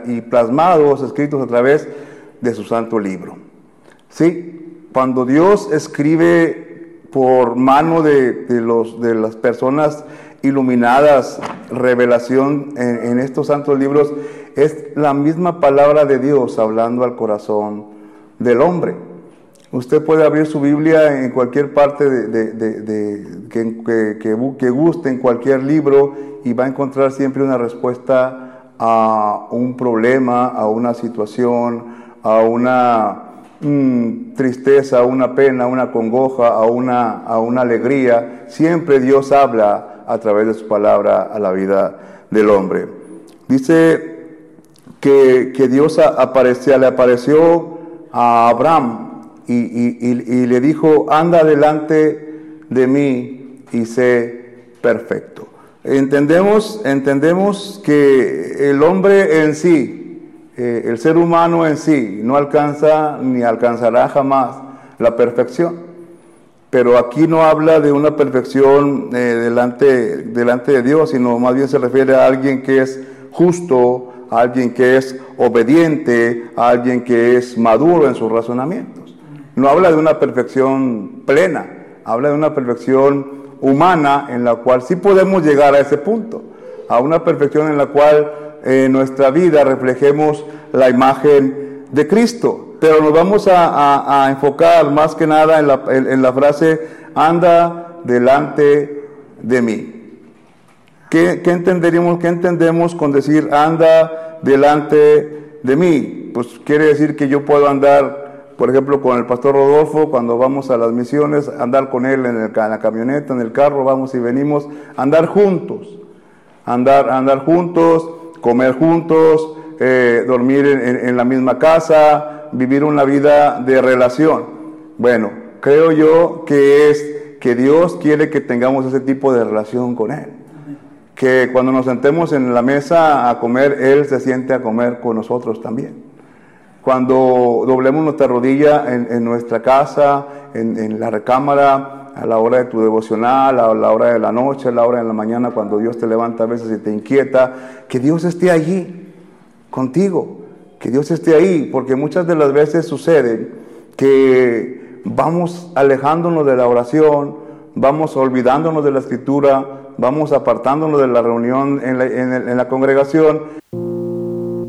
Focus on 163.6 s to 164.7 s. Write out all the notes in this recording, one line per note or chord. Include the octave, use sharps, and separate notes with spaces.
A#2 F3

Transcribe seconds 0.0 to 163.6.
y plasmados, escritos a través de su santo libro. ¿Sí? Cuando Dios escribe por mano de, los, de las personas iluminadas, revelación en, estos santos libros, es la misma palabra de Dios hablando al corazón del hombre. Usted puede abrir su Biblia en cualquier parte de, que, que, guste, en cualquier libro, y va a encontrar siempre una respuesta a un problema, a una situación, a una mm, tristeza, a una pena, a una congoja, a una, a una alegría. Siempre Dios habla a través de su palabra a la vida del hombre. Dice que, que Dios aparecía, le apareció a Abraham y, le dijo, anda delante de mí y sé perfecto. Entendemos, entendemos que el hombre en sí, eh, el ser humano en sí, no alcanza ni alcanzará jamás la perfección. Pero aquí no habla de una perfección eh, delante, delante de Dios, sino más bien se refiere a alguien que es justo, a alguien que es obediente, a alguien que es maduro en sus razonamientos. No habla de una perfección plena, habla de una perfección humana en la cual sí podemos llegar a ese punto, a una perfección en la cual en nuestra vida reflejemos la imagen de Cristo. Pero nos vamos a, enfocar más que nada en la, frase, anda delante de mí. ¿Qué, ¿Qué, entenderíamos, ¿Qué entendemos con decir anda delante de mí? Pues quiere decir que yo puedo andar por ejemplo, con el pastor Rodolfo, cuando vamos a las misiones, andar con él en, la camioneta, en el carro, vamos y venimos, andar juntos, andar, andar juntos, comer juntos, eh, dormir en, la misma casa, vivir una vida de relación. Bueno, creo yo que es que Dios quiere que tengamos ese tipo de relación con Él. Que cuando nos sentemos en la mesa a comer, Él se siente a comer con nosotros también cuando doblemos nuestra rodilla en, nuestra casa, en, la recámara, a la hora de tu devocional, a la hora de la noche, a la hora de la mañana, cuando Dios te levanta a veces y te inquieta, que Dios esté allí contigo, que Dios esté ahí, porque muchas de las veces sucede que vamos alejándonos de la oración, vamos olvidándonos de la escritura, vamos apartándonos de la reunión en la, congregación